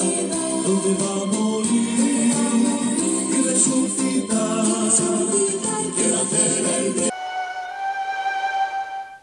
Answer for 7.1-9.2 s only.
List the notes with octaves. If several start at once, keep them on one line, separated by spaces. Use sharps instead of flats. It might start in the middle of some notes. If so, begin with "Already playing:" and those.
Already playing: F#5
G5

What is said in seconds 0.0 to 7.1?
donde va a morir y resucitar.